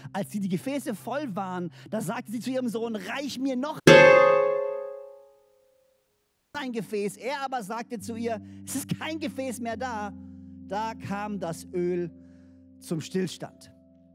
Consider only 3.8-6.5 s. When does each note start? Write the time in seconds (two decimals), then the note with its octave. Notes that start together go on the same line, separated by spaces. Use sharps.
3.87 G#4 C5 C#5 A5